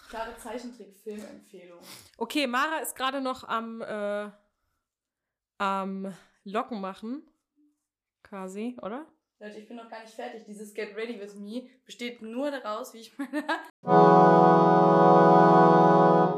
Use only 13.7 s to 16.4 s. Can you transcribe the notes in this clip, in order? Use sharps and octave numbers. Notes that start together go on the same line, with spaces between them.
C#3 E3 F#3 B3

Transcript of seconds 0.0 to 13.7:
Klare Zeichentrick-Filmempfehlung. Okay, Mara ist gerade noch am, äh, am Locken machen. Quasi, oder? Leute, ich bin noch gar nicht fertig. Dieses Get Ready With Me besteht nur daraus, wie ich meine